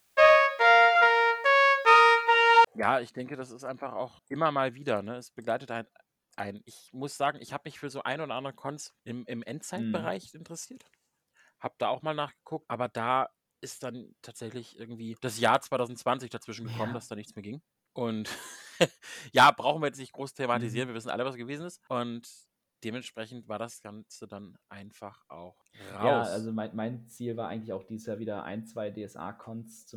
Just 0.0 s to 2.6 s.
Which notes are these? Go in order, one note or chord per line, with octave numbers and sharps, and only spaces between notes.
C#5 D#5
A#4 F5
A#4
C#5
A#4 D#6
A#4 A#5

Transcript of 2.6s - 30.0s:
Ja, ich denke, das ist einfach auch immer mal wieder, ne? Es begleitet ein, ein ich muss sagen, ich habe mich für so ein oder andere Cons im, im Endzeitbereich mhm. interessiert. Hab da auch mal nachgeguckt, aber da ist dann tatsächlich irgendwie das Jahr 2020 dazwischen gekommen, ja. dass da nichts mehr ging. Und ja, brauchen wir jetzt nicht groß thematisieren, mhm. wir wissen alle, was gewesen ist. Und dementsprechend war das Ganze dann einfach auch raus. Ja, also mein, mein Ziel war eigentlich auch dieses Jahr wieder ein, zwei DSA-Cons zu